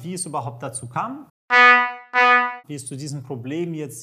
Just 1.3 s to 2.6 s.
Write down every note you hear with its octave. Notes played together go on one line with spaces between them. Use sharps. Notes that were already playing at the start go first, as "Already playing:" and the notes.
B3
B3